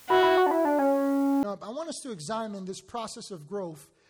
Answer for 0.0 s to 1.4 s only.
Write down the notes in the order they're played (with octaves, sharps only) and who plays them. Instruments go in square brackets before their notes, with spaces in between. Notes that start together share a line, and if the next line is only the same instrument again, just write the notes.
[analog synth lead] E4 [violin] F#4
[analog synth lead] E4
F#4
D4
E4
D4
C#4